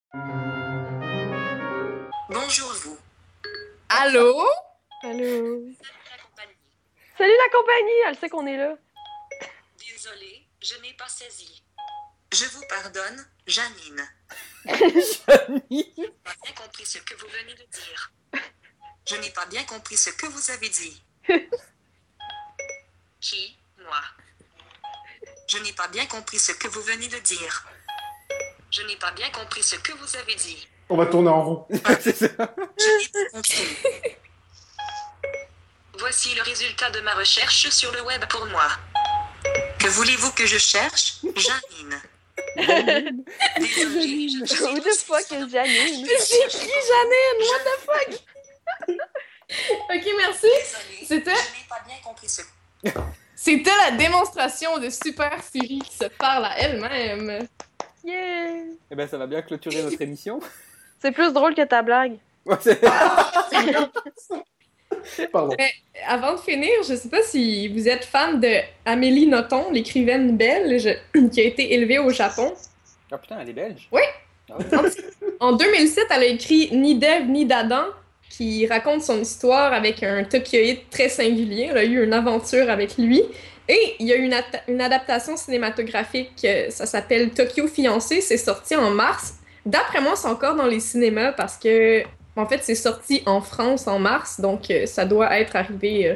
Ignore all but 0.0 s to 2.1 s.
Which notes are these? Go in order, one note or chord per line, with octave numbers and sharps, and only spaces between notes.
C#3 F5
C3
C#3
C3
C#3
C3
C3
D#3 D#5
G3
G#3
C4 C#5
C#4
D#4 A#4
G4
G#4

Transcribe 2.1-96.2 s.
Bonjour vous. Allô? Allô? La compagnie. Salut la compagnie, elle sait qu'on est là. Désolé, je n'ai pas saisi. Je vous pardonne, Janine. Janine pas bien compris ce que vous venez de dire. Je n'ai pas bien compris ce que vous avez dit. Qui? Moi. Je n'ai pas bien compris ce que vous venez de dire. Je n'ai pas bien compris ce que vous avez dit. On va tourner en rond. C'est ça. Je n'ai pas compris. Voici le résultat de ma recherche sur le web pour moi. Que voulez-vous que je cherche? Janine. Désolé, je suis Who the fuck is Janine? C'est qui, Janine? What the fuck? ok, merci. C'était- je n'ai pas bien compris ce C'était la démonstration de Super Siri qui se parle à elle-même. Yeah! Eh ben, ça va bien clôturer notre émission. C'est plus drôle que ta blague. Ouais, Avant de finir, je sais pas si vous êtes fan de Amélie Nothomb, l'écrivaine belge qui a été élevée au Japon. Ah putain, elle est belge. Oui. Ah. En 2007, elle a écrit Ni d'Ève ni d'Adam, qui raconte son histoire avec un Tokyoïde très singulier. Elle a eu une aventure avec lui. Et il y a eu une, une adaptation cinématographique, euh, ça s'appelle Tokyo Fiancé, c'est sorti en mars. D'après moi, c'est encore dans les cinémas parce que, en fait, c'est sorti en France en mars, donc euh, ça doit être arrivé euh,